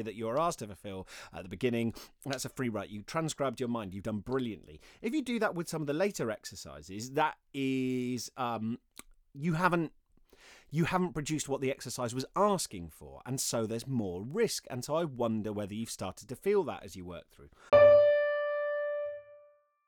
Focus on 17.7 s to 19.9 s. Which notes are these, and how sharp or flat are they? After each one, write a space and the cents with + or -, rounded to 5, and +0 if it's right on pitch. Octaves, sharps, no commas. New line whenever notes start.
D5 -5